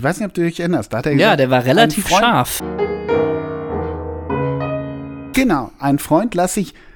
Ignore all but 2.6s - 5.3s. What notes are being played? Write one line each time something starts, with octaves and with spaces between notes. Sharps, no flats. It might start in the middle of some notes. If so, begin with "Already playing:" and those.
Already playing: D#2 D#3 F#3
G#4
G#1 F#2 D#3 A#4
E1 E2 D#3 G#3
C#2 C#3 G#3 B4
D#5